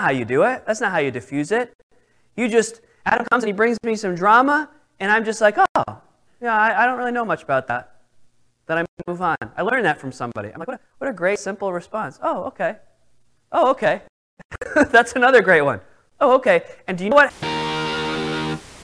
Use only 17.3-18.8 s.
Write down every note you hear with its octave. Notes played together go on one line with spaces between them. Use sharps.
D#2 A#4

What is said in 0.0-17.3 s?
how you do it. That's not how you diffuse it. You just, Adam comes and he brings me some drama, and I'm just like, oh, yeah, I, I don't really know much about that. Then I move on. I learned that from somebody. I'm like, what a, what a great, simple response. Oh, okay. Oh, okay. That's another great one. Oh, okay. And do you know what